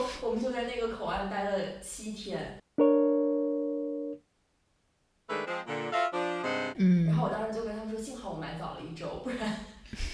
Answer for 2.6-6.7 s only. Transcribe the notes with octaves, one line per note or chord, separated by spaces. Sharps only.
D4 A#4 C#5
D#3 G#3 A3 D4 A4 B4
F3 G#3 C4
A#2 D3
F4 F#4 A4 E5 F5
F3 D4
G2 C3 G#3 D#4 C5 F#5